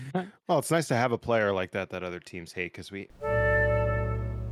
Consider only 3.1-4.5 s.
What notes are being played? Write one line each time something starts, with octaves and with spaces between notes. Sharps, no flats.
B1 A2 A4 D5